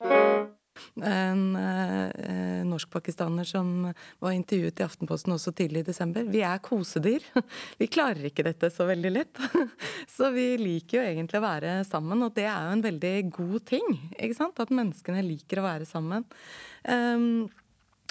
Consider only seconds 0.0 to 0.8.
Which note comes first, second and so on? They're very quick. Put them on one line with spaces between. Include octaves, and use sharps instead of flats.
A#3 F#3 C#4 G#3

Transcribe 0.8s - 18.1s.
en eh, norsk-pakistaner som var intervjuet i Aftenposten også tidlig i desember, vi er kosedyr. Vi klarer ikke dette så veldig lett. Så vi liker jo egentlig å være sammen, og det er jo en veldig god ting. ikke sant? At menneskene liker å være sammen. Um, Eh,